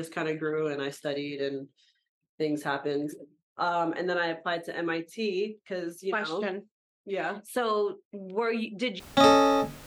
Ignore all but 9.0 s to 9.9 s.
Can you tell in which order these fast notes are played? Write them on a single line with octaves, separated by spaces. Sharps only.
C#4 D#5 A4